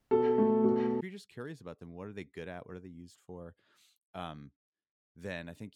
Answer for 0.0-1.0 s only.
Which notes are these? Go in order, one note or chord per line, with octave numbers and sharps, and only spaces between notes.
B2 A4
A3
B2